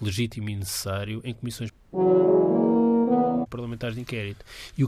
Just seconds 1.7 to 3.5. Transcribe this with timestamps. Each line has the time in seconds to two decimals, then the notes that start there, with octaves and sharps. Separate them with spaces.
1.93 E2 C#3 E3 F#3
2.22 G#3
2.50 A#3
3.06 E2 C#3 E3 B3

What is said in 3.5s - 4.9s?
parlamentares de inquérito. E o